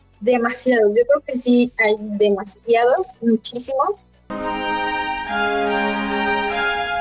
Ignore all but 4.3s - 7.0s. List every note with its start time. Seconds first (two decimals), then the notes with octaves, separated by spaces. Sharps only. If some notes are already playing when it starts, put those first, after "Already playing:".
Already playing: G#3 C4 D#4
4.44 G5 A#5
5.27 G#3 C#4 F5 G#5
5.68 G5 A#5
6.09 G5 A#5
6.51 F5 G#5